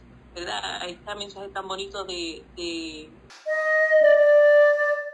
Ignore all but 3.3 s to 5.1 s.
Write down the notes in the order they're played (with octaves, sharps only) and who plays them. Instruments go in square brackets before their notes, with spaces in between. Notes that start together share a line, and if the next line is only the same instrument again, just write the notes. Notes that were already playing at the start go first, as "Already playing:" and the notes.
[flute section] D#5
D5
D5